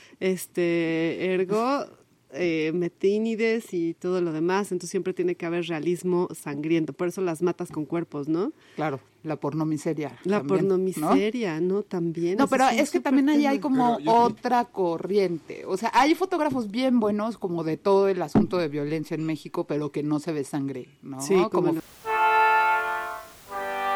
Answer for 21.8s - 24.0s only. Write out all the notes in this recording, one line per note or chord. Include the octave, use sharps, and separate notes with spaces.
A3 D4 F4 A4
G3 B3 D4 G4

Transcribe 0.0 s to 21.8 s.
este, ergo, eh, metínides y todo lo demás, entonces siempre tiene que haber realismo sangriento, por eso las matas con cuerpos, ¿no? Claro, la pornomiseria. La pornomiseria, ¿no? También. No, pero es que también ahí hay como yo- otra corriente. O sea, hay fotógrafos bien buenos como de todo el asunto de violencia en México, pero que no se ve sangre, ¿no? Sí, como no.